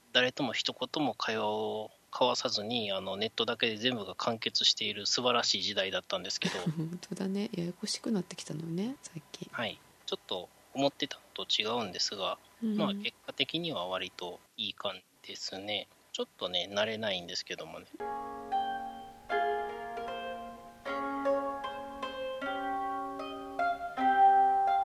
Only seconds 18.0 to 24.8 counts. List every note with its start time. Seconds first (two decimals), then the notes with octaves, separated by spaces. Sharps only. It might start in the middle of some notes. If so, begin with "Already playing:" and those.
Already playing: A#3 C#4 G#4
18.52 G5
19.29 A#3 F4 G#4 F5
19.69 A#4
19.97 A#4
20.08 C5
20.85 A#3 C#4 G#4 C#5
21.25 C#5
21.64 C5
22.02 C5
22.42 C#4 G4
23.19 D#5
23.59 F5
23.97 C4 D#4 G4 G5
24.67 F5